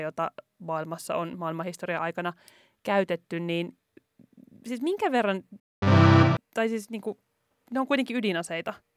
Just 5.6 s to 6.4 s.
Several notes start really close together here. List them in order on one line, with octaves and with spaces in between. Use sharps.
G2 C3 E3